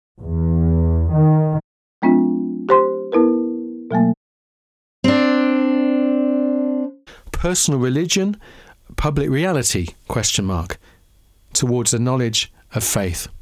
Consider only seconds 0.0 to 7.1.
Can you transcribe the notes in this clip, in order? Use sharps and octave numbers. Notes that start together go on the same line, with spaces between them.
E2
D#3
F#3 A3 C4 D4 F4
G4 C5 C6
B3 E4 A#4 B4
B2 F#3 A3 A#3
C4 D4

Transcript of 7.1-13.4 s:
Personal Religion, Public Reality, question mark, towards the knowledge of faith.